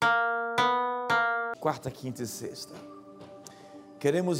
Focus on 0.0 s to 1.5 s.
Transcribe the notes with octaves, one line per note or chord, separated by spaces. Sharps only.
A#3
B3
A#3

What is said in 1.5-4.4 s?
quarta, quinta e sexta. Queremos